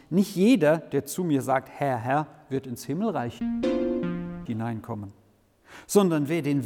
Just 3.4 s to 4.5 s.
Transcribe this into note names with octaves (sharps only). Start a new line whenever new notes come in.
A#3
B3 C#4 D4 E4 F4 C5
F3